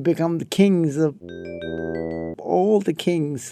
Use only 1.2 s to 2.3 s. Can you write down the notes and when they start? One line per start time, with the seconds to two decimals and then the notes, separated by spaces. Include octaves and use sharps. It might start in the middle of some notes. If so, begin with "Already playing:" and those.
Already playing: F2
1.29 G4
1.45 D5
1.62 E2 G4
1.78 G4
1.95 B4
2.11 B4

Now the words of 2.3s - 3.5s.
all the kings